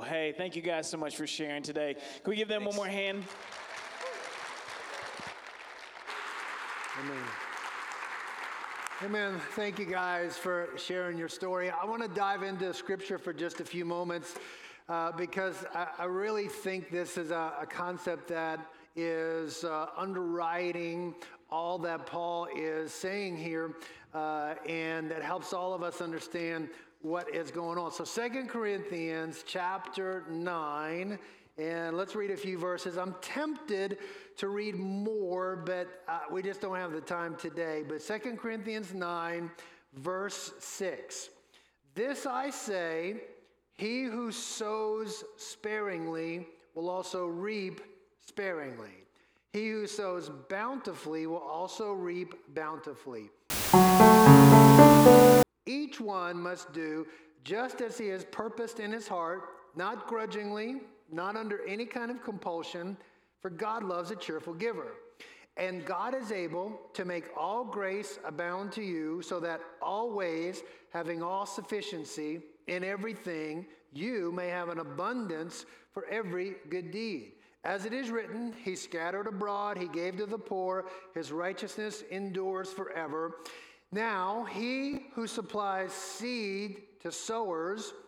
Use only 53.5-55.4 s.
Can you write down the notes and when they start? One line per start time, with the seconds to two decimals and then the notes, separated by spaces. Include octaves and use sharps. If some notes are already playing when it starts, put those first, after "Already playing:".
53.73 F#3
54.00 A3
54.26 C#3
54.52 A3
54.79 D4
55.06 B3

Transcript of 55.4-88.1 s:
Each one must do just as he has purposed in his heart, not grudgingly, not under any kind of compulsion for God loves a cheerful giver. And God is able to make all grace abound to you, so that always, having all sufficiency in everything, you may have an abundance for every good deed. As it is written, He scattered abroad, He gave to the poor, His righteousness endures forever. Now, He who supplies seed to sowers